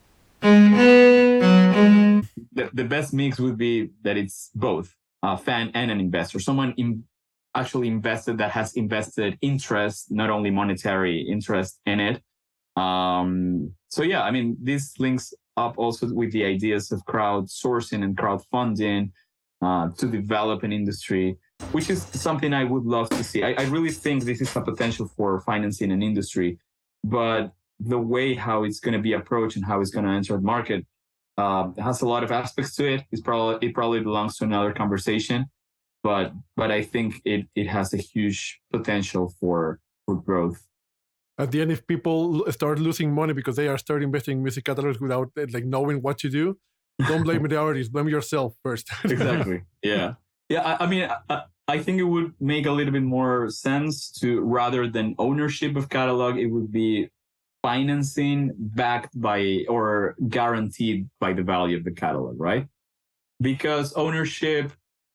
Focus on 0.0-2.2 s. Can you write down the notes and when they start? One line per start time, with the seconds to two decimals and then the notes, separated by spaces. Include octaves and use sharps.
0.43 G#3
0.75 B3
1.41 F#3
1.74 G#3